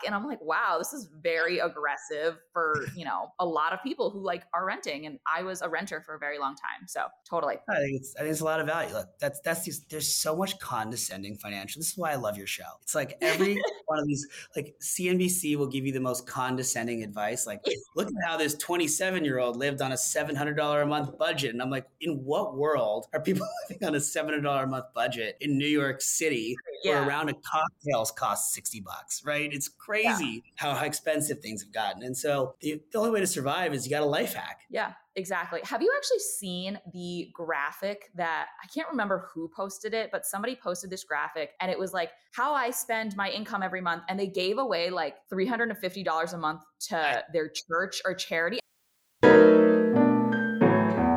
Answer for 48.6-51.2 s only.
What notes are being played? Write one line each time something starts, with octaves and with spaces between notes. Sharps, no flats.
F#3 A3 D#4 A#4 B4 G#6
B2 D4
G6
A2 E3 F#3
E2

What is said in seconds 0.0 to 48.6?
And I'm like, wow, this is very aggressive for, you know, a lot of people who like are renting. And I was a renter for a very long time. So totally. I think it's, I think it's a lot of value. Look, that's, that's, these, there's so much condescending financial. This is why I love your show. It's like every one of these, like CNBC will give you the most condescending advice. Like, look at how this 27 year old lived on a $700 a month budget. And I'm like, in what world are people living on a $700 a month budget in New York City yeah. where a round of cocktails costs 60 bucks, right? It's crazy yeah. how expensive things have gotten. And so the, the only way to survive is you got a life hack. Yeah. Exactly. Have you actually seen the graphic that I can't remember who posted it, but somebody posted this graphic and it was like how I spend my income every month. And they gave away like $350 a month to their church or charity.